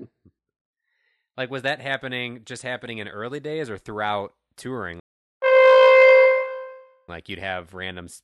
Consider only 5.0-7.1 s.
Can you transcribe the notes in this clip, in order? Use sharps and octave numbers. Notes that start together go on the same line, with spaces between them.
C5